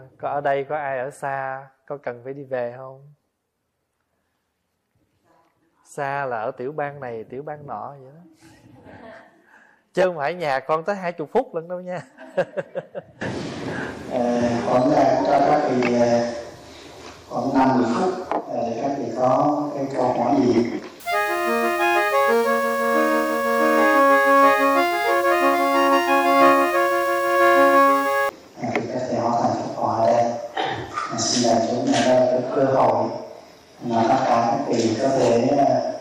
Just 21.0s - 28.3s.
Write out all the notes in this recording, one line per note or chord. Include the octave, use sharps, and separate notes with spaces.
F5
G#4 D#5
F4
A#3
F4
F4 G#5
G#4 D#5
G#4 C#5
A#3 A#4
A#3 C#5
A#3
A#3
D#4
A#3
A#3
A#3
D#4
G#4
C#4
G#4
C#4
G#4 D#5
C#4
F4 F5
G#4
A#4
F4 C#5
F4 C#5
D#5
C#4
C#4 F5
F4 A#5
F4 A#5
C#4 G#5
C#4 F5
F4 D#5
F4
F4 C#5
F4
F4
F4
F4
C#4
C#4
G#4
G#4